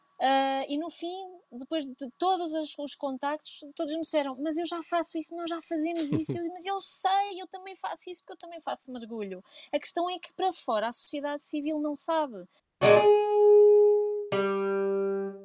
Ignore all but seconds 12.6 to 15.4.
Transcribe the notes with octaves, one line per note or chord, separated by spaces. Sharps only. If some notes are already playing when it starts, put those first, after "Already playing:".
A#2 G#3 D4 F#4
G#4
G3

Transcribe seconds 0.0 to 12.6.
Uh, e no fim, depois de todos os, os, contactos, todos me disseram: Mas eu já faço isso, nós já fazemos isso. eu, mas eu sei, eu também faço isso, porque eu também faço mergulho. A questão é que para fora a sociedade civil não sabe.